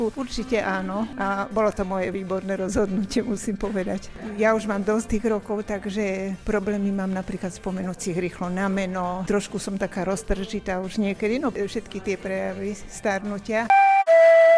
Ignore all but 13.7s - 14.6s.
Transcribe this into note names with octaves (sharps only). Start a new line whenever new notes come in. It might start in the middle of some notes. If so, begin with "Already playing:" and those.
Already playing: G5
E5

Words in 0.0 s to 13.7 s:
určite áno. A a bolo to moje výborné rozhodnutie, musím povedať. Ja už mám dosť tých rokov, takže problémy mám napríklad spomenúť si rýchlo na meno. Trošku som taká roztržitá už niekedy, no všetky tie prejavy starnutia.